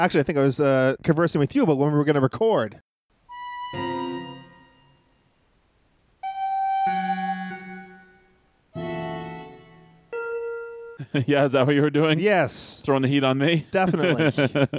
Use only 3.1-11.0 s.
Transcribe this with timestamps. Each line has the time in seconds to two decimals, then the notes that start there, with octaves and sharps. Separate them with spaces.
3.29 B5
3.73 C#3 F3 B3 C4 A#5
6.23 G5
6.87 F#3
8.75 F#1 B1 E3 F4 F#4 A4 E5
10.13 A#4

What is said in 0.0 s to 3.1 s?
Actually, I think I was uh, conversing with you about when we were going to record.